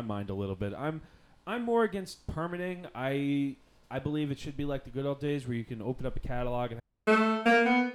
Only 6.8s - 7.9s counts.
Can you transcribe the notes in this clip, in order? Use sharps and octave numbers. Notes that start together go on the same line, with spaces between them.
A3
A#3
B3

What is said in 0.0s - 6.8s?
mind a little bit, I'm I'm more against permitting. I I believe it should be like the good old days where you can open up a catalog and